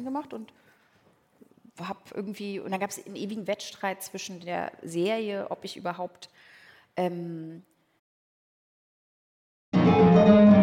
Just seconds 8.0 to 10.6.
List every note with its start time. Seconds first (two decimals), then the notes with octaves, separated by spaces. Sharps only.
9.73 B2 D#3 F3 F#3 C#4
9.85 C4 A4 F#5 G#5
9.99 F3 F#3 A4
10.12 G#3 A4 D#5
10.26 G#3 D#5
10.47 C3 G3 D#4